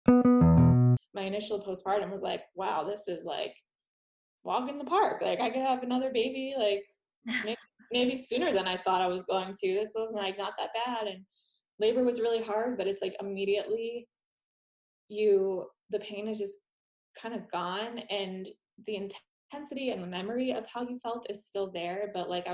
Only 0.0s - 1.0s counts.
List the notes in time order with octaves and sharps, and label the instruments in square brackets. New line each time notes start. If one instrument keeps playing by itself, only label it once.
[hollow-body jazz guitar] B3
B3
E2
B2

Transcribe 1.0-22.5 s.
my initial postpartum was like wow this is like walk in the park. Like i could have another baby like maybe, maybe sooner than i thought i was going to. This was like not that bad and labor was really hard but it's like immediately you the pain is just kind of gone and the intensity and the memory of how you felt is still there but like i